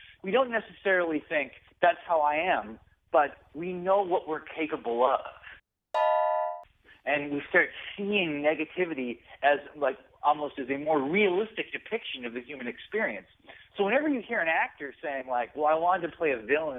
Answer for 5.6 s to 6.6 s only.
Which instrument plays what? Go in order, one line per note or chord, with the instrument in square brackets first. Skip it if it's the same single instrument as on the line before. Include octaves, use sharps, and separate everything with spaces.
[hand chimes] D#5 F5 A5 B5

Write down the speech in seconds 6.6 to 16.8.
And we start seeing negativity as like almost as a more realistic depiction of the human experience. So whenever you hear an actor saying like, "Well, I wanted to play a villain